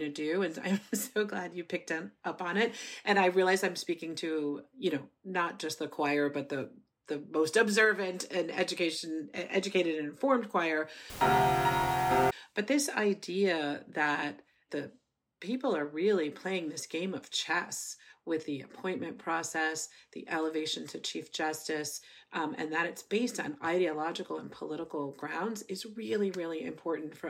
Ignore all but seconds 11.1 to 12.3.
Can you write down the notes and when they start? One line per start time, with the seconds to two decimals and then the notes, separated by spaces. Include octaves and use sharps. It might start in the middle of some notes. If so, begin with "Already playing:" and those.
11.21 D2 C3 F3 A#5
11.65 A#5
12.10 C3 F3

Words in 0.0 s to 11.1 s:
to do. And I'm so glad you picked up on it. And I realize I'm speaking to, you know, not just the choir, but the, the most observant and education, educated and informed choir.